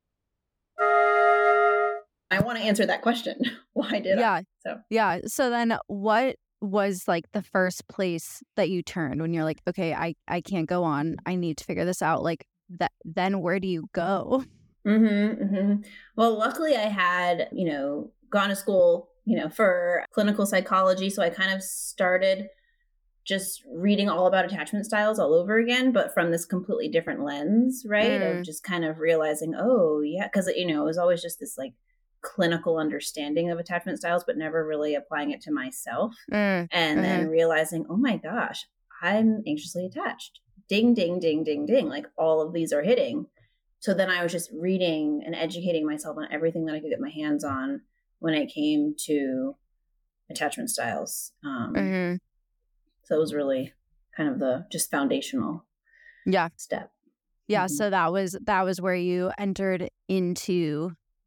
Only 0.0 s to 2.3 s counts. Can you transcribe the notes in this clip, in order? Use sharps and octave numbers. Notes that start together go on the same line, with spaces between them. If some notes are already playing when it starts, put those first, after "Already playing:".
G#4 D#5 F5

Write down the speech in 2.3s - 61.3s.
And I want to answer that question. Why did yeah. I? So Yeah. So then what was like the first place that you turned when you're like, okay, I I can't go on. I need to figure this out. Like that then where do you go? Mm-hmm, mm-hmm. Well, luckily I had, you know, gone to school, you know, for clinical psychology. So I kind of started just reading all about attachment styles all over again, but from this completely different lens, right? Mm. Of just kind of realizing, oh, yeah, because, you know, it was always just this like clinical understanding of attachment styles, but never really applying it to myself. Mm. And mm-hmm. then realizing, oh my gosh, I'm anxiously attached. Ding, ding, ding, ding, ding. Like all of these are hitting. so then I was just reading and educating myself on everything that I could get my hands on when it came to attachment styles. Um, mm-hmm. So it was really kind of the just foundational yeah step. Yeah, mm-hmm. so that was that was where you entered into